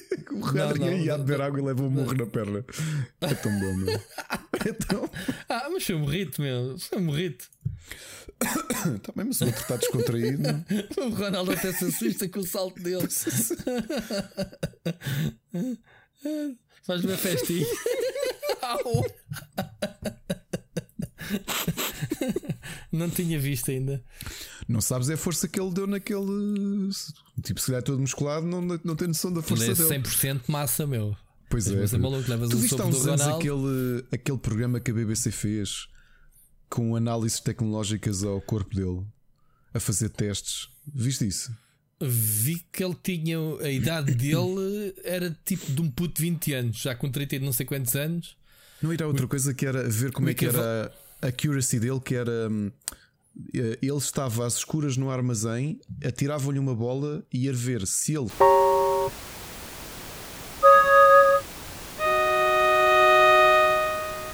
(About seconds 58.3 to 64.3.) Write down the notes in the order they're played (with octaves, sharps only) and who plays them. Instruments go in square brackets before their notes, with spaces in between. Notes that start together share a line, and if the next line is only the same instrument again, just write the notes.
[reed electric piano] G4 C#5 A#5 C#6
[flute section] C#5 D#6
[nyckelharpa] F#4 D#5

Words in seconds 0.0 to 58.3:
O Renato ia beber água e leva um morro na perna. É tão bom, meu. É tão... Ah, mas foi morrito, meu. Foi morrito. Também, mas o outro está descontraído. o Ronaldo até se assusta com o salto dele. Faz uma festinha. Não tinha visto ainda. Não sabes é a força que ele deu naquele. Tipo, se calhar todo musculado, não, não tem noção da força ele é 100% dele. massa, meu. Pois é. Mas é maluco, levas tu um viste há uns anos aquele, aquele programa que a BBC fez com análises tecnológicas ao corpo dele a fazer testes. Viste isso? vi que ele tinha a idade dele era tipo de um puto de 20 anos, já com 30 e não sei quantos anos. Não era outra coisa que era ver como, é que era accuracy dele, que era hum, eh, ele estava às escuras no armazém, atiravam-lhe uma bola e ia ver se ele